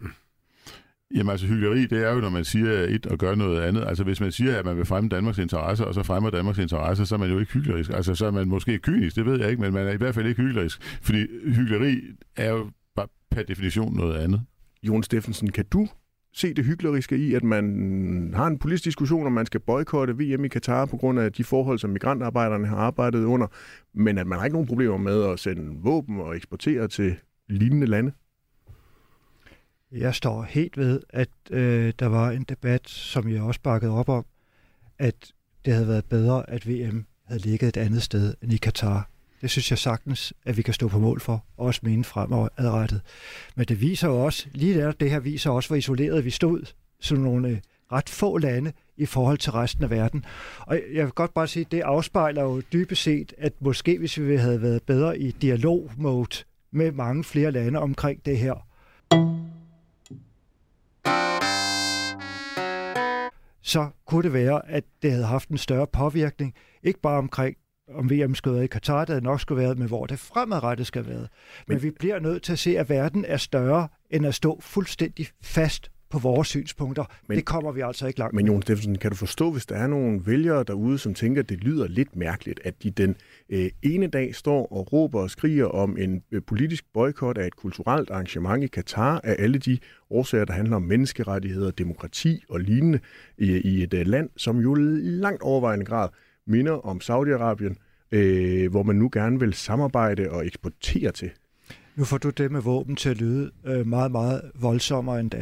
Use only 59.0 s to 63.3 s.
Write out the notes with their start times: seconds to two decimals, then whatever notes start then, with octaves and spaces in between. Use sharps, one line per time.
59.12 E3
61.05 F3 C4 D4 F#4
61.41 G2 C5
62.20 C#4
62.57 F#3
62.95 B3 D#4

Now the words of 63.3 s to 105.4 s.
så kunne det være, at det havde haft en større påvirkning, ikke bare omkring om VM skulle være i Katar, det havde nok skulle være, men hvor det fremadrettet skal være. Men, men vi bliver nødt til at se, at verden er større, end at stå fuldstændig fast på vores synspunkter. Men, det kommer vi altså ikke langt Men Jon Steffensen, kan du forstå, hvis der er nogle vælgere derude, som tænker, at det lyder lidt mærkeligt, at de den øh, ene dag står og råber og skriger om en øh, politisk boykot af et kulturelt arrangement i Katar, af alle de årsager, der handler om menneskerettigheder, demokrati og lignende i, i et øh, land, som jo langt overvejende grad minder om Saudi-Arabien, øh, hvor man nu gerne vil samarbejde og eksportere til. Nu får du det med våben til at lyde øh, meget, meget voldsommere, end det